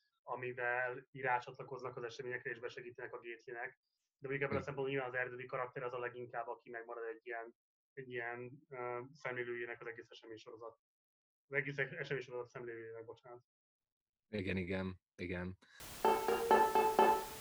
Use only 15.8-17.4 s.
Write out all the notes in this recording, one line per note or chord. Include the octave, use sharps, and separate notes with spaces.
A4
A#4
A4
A4
A4